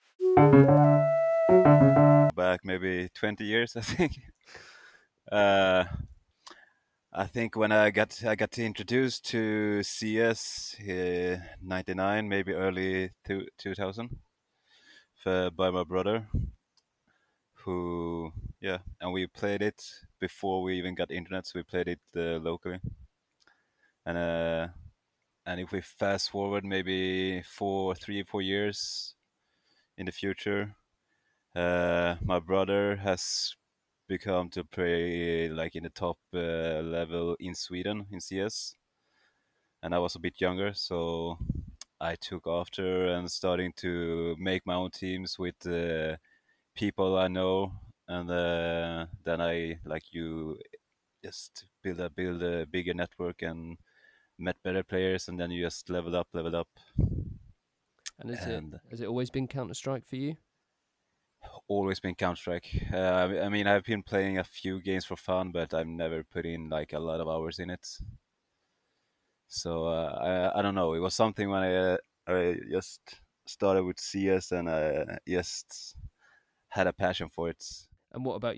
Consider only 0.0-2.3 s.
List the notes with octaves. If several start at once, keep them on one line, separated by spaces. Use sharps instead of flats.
F#4
D3
G#4
C#3
D3 C#5
F#5
E5
F#3
D3
C#3
D3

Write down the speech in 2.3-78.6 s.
back maybe 20 years, I think. Uh, I think when I got I got introduced to CS uh, '99, maybe early two, 2000, for, by my brother, who yeah, and we played it before we even got internet, so we played it uh, locally. And uh, and if we fast forward maybe four, three, four years in the future, uh, my brother has become to play like in the top uh, level in Sweden in CS, and I was a bit younger, so I took after and starting to make my own teams with uh, people I know, and uh, then I like you just build a build a bigger network and met better players, and then you just leveled up, leveled up. And, has, and it, has it always been Counter Strike for you? Always been Counter Strike. Uh, I mean, I've been playing a few games for fun, but I've never put in like a lot of hours in it. So uh, I, I don't know. It was something when I, uh, I just started with CS and I just had a passion for it. And what about